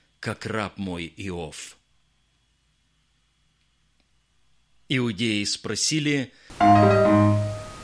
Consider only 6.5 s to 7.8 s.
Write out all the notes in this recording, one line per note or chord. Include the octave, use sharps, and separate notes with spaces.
G#2 F5
D#5
G3
D#5
G#2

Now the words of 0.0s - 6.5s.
как раб мой Иов». Иудеи спросили